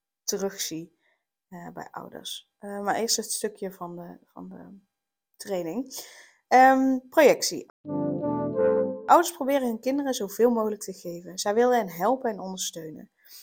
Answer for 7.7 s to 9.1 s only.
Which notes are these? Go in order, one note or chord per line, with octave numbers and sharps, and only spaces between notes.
G2 D3 F3 C4 D4
E2 B2 A3 D4
A2 G3 C4 A4 C5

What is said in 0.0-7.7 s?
terugzie uh, bij ouders. Uh, maar eerst het stukje van de, van de training. Um, projectie.